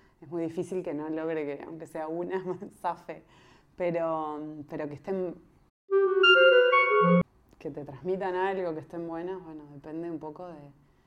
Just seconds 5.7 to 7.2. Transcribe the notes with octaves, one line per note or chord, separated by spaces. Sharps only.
G4
F#4
F6
C5
B4
C#6
G#4
F3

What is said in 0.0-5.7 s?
es muy difícil que no logre que, aunque sea una, zafe. Pero, pero que estén,